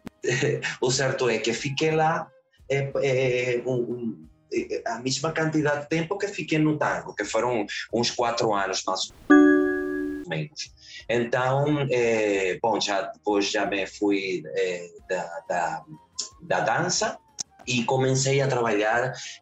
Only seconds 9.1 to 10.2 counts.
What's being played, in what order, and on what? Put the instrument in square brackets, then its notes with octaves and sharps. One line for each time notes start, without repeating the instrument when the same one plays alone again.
[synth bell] D4 F#4 G#6